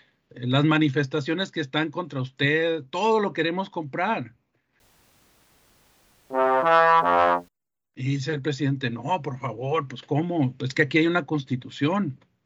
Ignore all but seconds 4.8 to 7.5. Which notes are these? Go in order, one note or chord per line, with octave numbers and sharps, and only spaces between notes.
C3
E3
F2